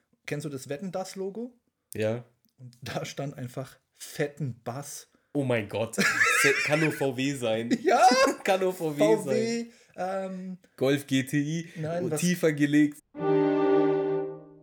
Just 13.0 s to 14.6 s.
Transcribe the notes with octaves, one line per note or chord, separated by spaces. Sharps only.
D#3 D4 G4 C5